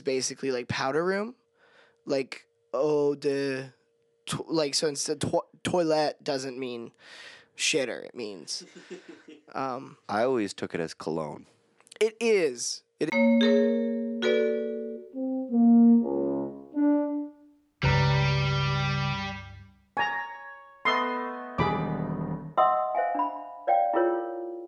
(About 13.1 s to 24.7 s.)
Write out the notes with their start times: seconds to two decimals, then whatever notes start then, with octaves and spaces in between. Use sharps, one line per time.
13.12 A#3 C#5
13.41 G#4 A#4 C#5
14.22 F#4 A4 B4 D5
15.15 C4
15.50 A#3
16.03 C#2
16.75 D4
17.83 C#2 G2 C#3 G3 B4 A#5
19.97 C#5 G#5 A#5
20.85 A3 B3 D#5 C6
21.58 E1 D#3 G3 G#4 B5 D6
22.57 D#5 E5 F#5 C6 D#6 E6
22.95 C5 E5 F5 G#5
23.15 D4 B5
23.67 C#5 D5 F5 G5
23.93 E4 F4 G#4 A#4 C#5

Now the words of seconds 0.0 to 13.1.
basically like powder room, like eau de, to, like so instead to- toilet doesn't mean shitter. It means Um, I always took it as cologne. It is. It